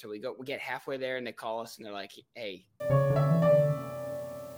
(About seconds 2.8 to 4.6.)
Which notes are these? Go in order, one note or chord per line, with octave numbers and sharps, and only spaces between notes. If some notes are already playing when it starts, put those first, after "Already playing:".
Already playing: D5
C#3 C#5
D3
E5
E3
D5
D3